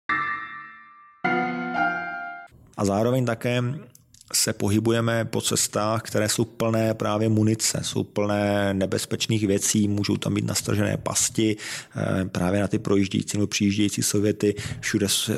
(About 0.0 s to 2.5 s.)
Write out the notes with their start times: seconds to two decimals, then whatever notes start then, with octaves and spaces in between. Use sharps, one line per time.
0.09 D6 E6 A6 A#6 C7
1.24 F3 B3 F#5 F6 C7
1.74 F5 G5 F6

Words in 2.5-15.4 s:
A zároveň také se pohybujeme po cestách, které jsou plné právě munice, jsou plné nebezpečných věcí, můžou tam být nastržené pasti eh, právě na ty projíždějící nebo přijíždějící Sověty, všude